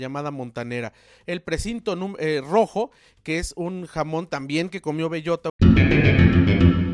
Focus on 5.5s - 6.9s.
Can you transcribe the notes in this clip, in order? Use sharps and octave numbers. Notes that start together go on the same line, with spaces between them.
F2 A2
G2 C3
A2 D3
G2 C3
F2 A2
F2
G2
F2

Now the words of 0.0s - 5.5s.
llamada montanera. El precinto eh, rojo, que es un jamón también que comió bellota,